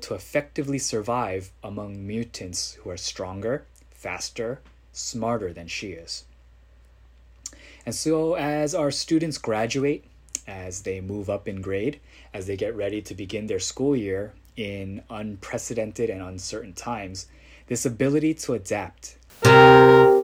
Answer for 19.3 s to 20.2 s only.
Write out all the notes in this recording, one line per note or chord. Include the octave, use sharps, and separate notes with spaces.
C3 A#4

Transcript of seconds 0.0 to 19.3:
to effectively survive among mutants who are stronger, faster, smarter than she is. And so, as our students graduate, as they move up in grade, as they get ready to begin their school year in unprecedented and uncertain times, this ability to adapt